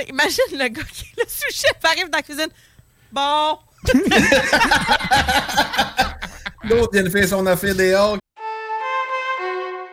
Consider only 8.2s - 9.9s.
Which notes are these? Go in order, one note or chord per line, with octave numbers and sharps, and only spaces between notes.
A4
C5
C5
F#4